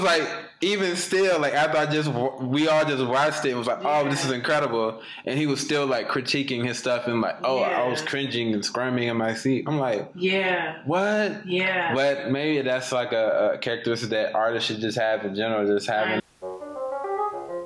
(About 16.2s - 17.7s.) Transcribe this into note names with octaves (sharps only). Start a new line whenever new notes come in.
F#2
D4
C4
C#4
G4
G#4
C#2
F3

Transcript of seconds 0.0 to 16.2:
like, even still, like after I just we all just watched it, it was like, oh, this is incredible. And he was still like critiquing his stuff and like, oh, I was cringing and squirming in my seat. I'm like, Yeah. what? Yeah. But maybe that's like a, a characteristic that artists should just have in general, just having